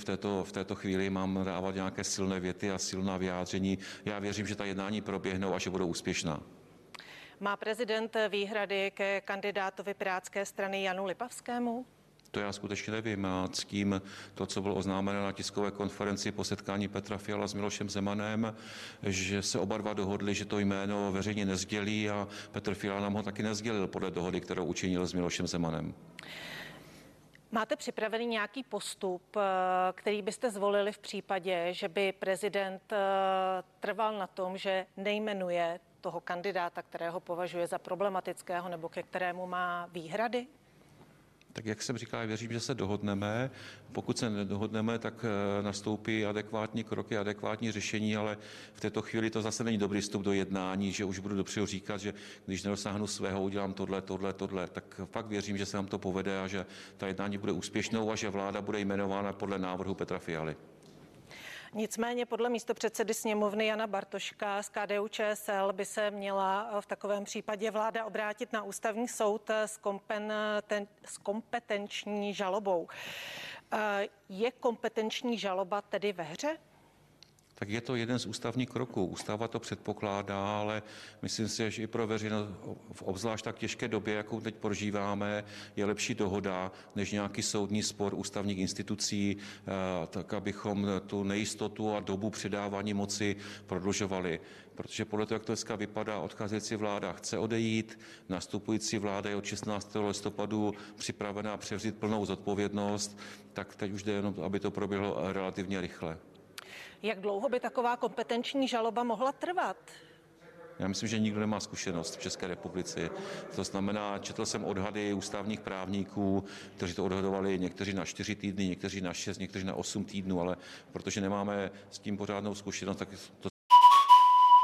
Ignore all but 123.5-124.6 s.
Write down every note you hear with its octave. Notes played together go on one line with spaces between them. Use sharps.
B5
B5
C#6
B5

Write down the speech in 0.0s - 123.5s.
v této, v této chvíli mám dávat nějaké silné věty a silná vyjádření. Já věřím, že ta jednání proběhnou a že budou úspěšná. Má prezident výhrady ke kandidátovi Pirátské strany Janu Lipavskému? To já skutečně nevím. A s tím to, co bylo oznámeno na tiskové konferenci po setkání Petra Fiala s Milošem Zemanem, že se oba dva dohodli, že to jméno veřejně nezdělí a Petr Fiala nám ho taky nezdělil podle dohody, kterou učinil s Milošem Zemanem. Máte připravený nějaký postup, eh, který byste zvolili v případě, že by prezident eh, trval na tom, že nejmenuje toho kandidáta, kterého považuje za problematického nebo ke kterému má výhrady? Tak jak jsem říkal, věřím, že se dohodneme. Pokud se nedohodneme, tak eh, nastoupí adekvátní kroky, adekvátní řešení, ale v této chvíli to zase není dobrý vstup do jednání, že už budu dopředu říkat, že když nedosáhnu svého, udělám tohle, tohle, tohle. Tak fakt věřím, že se nám to povede a že ta jednání bude úspěšnou a že vláda bude jmenována podle návrhu Petra Fialy. Nicméně podle místopředsedy sněmovny Jana Bartoška z KDU ČSL by se měla v takovém případě vláda obrátit na ústavní soud s, kompen, ten, s kompetenční žalobou. Eh, je kompetenční žaloba tedy ve hře? Tak je to jeden z ústavních kroků. Ústava to předpokládá, ale myslím si, že i pro veřejnost v obzvlášť tak těžké době, jakou teď prožíváme, je lepší dohoda než nějaký soudní spor ústavních institucí, eh, tak abychom tu nejistotu a dobu předávání moci prodlužovali. Protože podle toho, jak to dneska vypadá, odcházející vláda chce odejít, nastupující vláda je od 16. listopadu připravená převzít plnou zodpovědnost, tak teď už jde jenom, aby to proběhlo relativně rychle. Jak dlouho by taková kompetenční žaloba mohla trvat? Já myslím, že nikdo nemá zkušenost v České republice. To znamená, četl jsem odhady ústavních právníků, kteří to odhadovali někteří na čtyři týdny, někteří na šest, někteří na osm týdnů, ale protože nemáme s tím pořádnou zkušenost, tak to